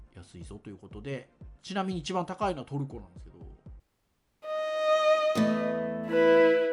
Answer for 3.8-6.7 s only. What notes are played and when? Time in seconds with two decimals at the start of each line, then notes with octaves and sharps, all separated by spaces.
4.46 D#5
5.35 E2 E3 A3
6.07 E4 B4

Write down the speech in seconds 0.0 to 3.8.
安いぞということでちなみに一番高いのはトルコなんですけど